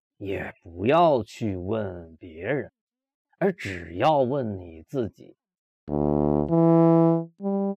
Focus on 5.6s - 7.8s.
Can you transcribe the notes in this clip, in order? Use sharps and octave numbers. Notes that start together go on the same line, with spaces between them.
D2
E3
G3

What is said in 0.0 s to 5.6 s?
也不要去问别人，而只要问你自己。